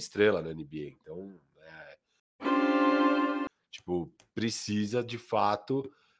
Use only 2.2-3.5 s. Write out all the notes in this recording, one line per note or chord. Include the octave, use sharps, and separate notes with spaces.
C#4 D4 F4 G4 C5